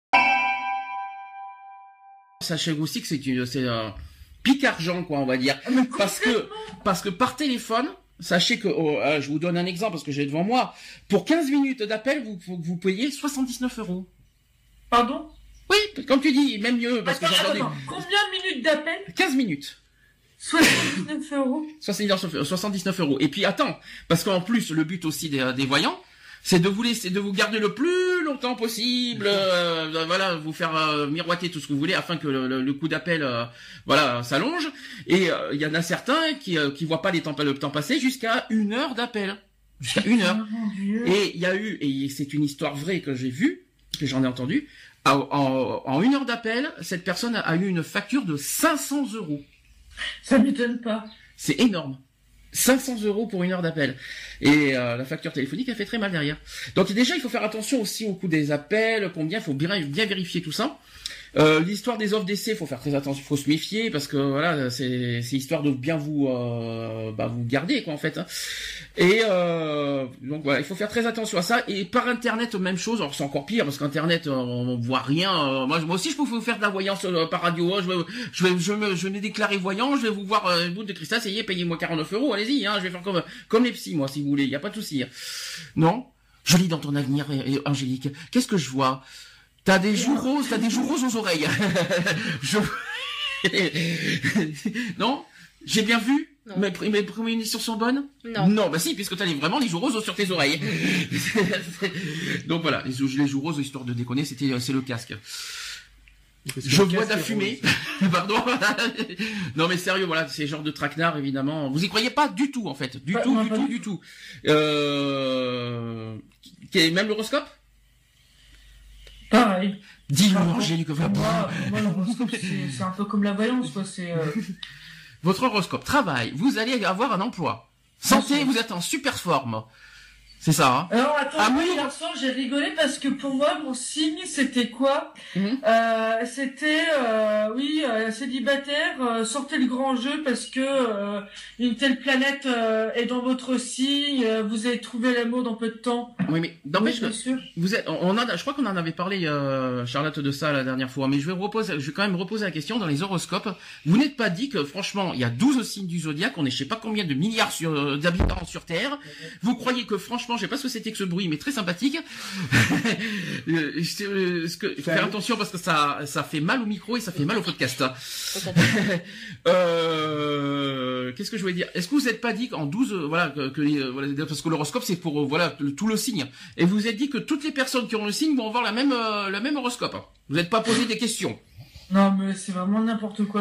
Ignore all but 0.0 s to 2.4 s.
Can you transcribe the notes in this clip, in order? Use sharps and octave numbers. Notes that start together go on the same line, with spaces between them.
G5 B5 C#7 D7 E7